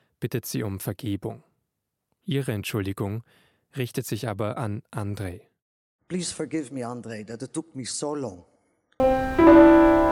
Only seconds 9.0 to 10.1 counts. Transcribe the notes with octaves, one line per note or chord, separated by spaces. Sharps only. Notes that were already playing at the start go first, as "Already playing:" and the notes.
Already playing: C4
E4
D4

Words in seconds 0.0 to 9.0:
bittet sie um Vergebung. Ihre Entschuldigung richtet sich aber an Andrei. Please forgive me, Andrei, that it took me so long.